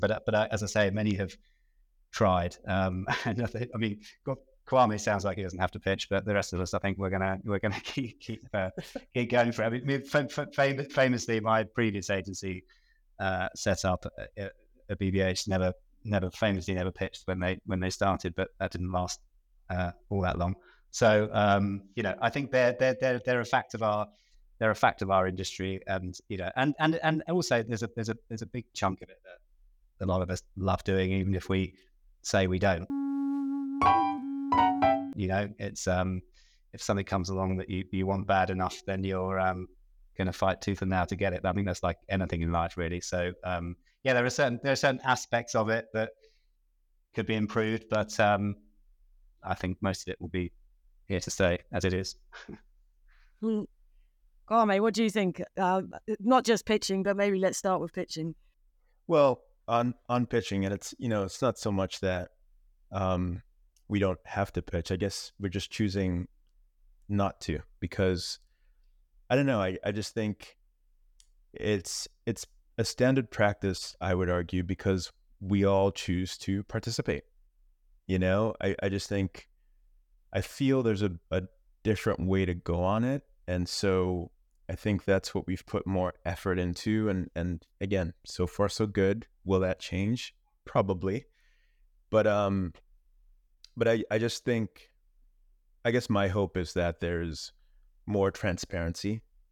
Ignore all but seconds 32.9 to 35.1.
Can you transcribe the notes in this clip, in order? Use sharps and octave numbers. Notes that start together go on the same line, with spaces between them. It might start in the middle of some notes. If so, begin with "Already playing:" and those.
Already playing: C#4
C#6
D4 G5 B5
E4
D4
B3
C#4
B5
F#5 A#5
E5 G5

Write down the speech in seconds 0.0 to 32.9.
But but uh, as I say, many have tried. Um, and I, mean, Kwame sounds like he doesn't have to pitch, but the rest of us, I think we're gonna we're gonna keep keep, uh, keep going for it. I mean, fam- famously, my previous agency uh, set up a BBH never never famously never pitched when they when they started, but that didn't last uh, all that long. So um, you know, I think they're they're they're they're a fact of our they're a fact of our industry, and you know, and and and also there's a there's a there's a big chunk of it that a lot of us love doing, even if we say we don't.